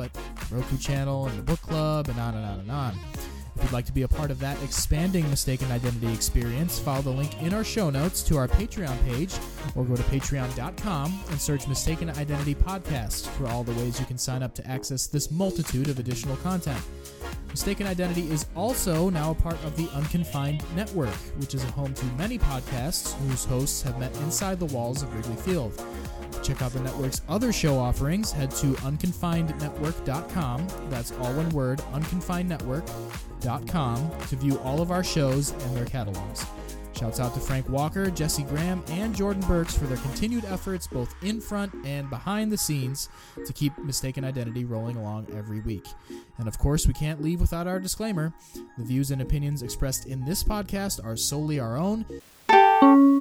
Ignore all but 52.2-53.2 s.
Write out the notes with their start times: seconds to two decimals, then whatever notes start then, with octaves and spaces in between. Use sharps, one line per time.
52.49 G4 A4
52.82 C#4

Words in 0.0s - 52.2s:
but Roku channel and the book club and on and on and on. If you'd like to be a part of that expanding mistaken identity experience, follow the link in our show notes to our Patreon page or go to patreon.com and search Mistaken Identity Podcast for all the ways you can sign up to access this multitude of additional content. Mistaken Identity is also now a part of the Unconfined Network, which is a home to many podcasts whose hosts have met inside the walls of Wrigley Field. To check out the network's other show offerings, head to unconfinednetwork.com. That's all one word, unconfinednetwork.com, to view all of our shows and their catalogs. Shouts out to Frank Walker, Jesse Graham, and Jordan Burks for their continued efforts both in front and behind the scenes to keep Mistaken Identity rolling along every week. And of course, we can't leave without our disclaimer. The views and opinions expressed in this podcast are solely our own,